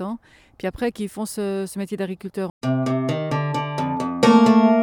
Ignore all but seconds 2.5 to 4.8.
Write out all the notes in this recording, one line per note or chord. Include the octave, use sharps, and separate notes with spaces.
C3
C3
D#3
D3
D3
F2
F2
A3 A#3 A#4
A3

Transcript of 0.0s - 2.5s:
ans, puis après qui font ce métier d'agriculteur